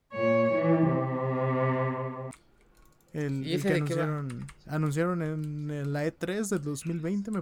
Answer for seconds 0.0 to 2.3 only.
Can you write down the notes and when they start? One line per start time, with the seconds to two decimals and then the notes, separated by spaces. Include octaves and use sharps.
0.14 A#2 C#5
0.52 E3
0.87 C3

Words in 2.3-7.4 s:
El, ¿Y el ese que de anunciaron, anunciaron en, en la E3 del 2020, me